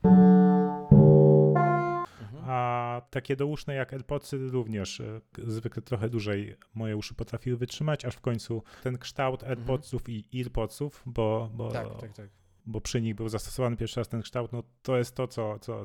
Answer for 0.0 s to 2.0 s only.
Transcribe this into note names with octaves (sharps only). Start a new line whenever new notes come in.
D3 F#3
D#2 D3 G#3
F4